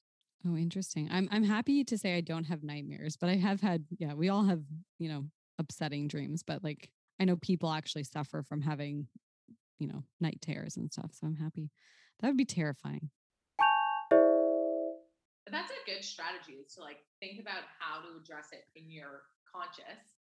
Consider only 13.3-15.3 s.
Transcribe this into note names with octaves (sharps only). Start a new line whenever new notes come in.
G#5 A5 C#6 G6 F7
E4 G#4 C5 D5 E5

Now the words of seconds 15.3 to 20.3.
But that's a good strategy is to like think about how to address it in your conscious